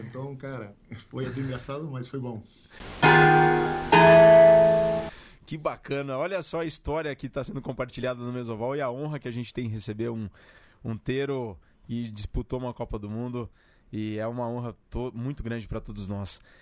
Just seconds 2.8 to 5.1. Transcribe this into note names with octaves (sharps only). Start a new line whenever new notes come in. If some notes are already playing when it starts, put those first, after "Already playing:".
D#3 B3 F4 G4 G#4
E3 A3 G#4 A#5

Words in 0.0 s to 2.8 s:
Então, cara, foi até engraçado, mas foi bom.